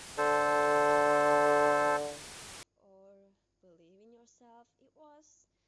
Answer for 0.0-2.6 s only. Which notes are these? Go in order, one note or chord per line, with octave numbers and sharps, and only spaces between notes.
D3 A4 C5